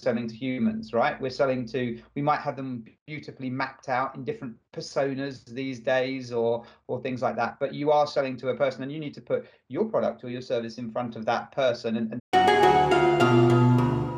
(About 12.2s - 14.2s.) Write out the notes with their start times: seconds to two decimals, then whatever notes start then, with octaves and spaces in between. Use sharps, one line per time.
12.33 F#2 F#4 F#5
12.48 G#4 G#5
12.63 D2 F#4 F#5
12.91 D2 F4 F5
13.20 B2 F4 F5
13.50 B2
13.78 D2